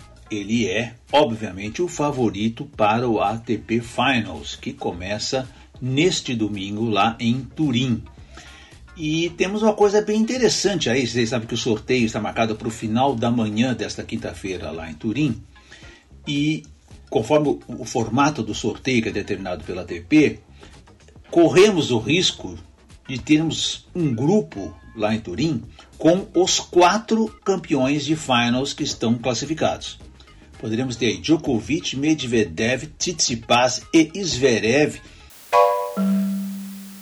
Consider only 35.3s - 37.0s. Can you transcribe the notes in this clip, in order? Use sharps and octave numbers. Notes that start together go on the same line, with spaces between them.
B4 D5 F5 G#5 B5 C#6
G3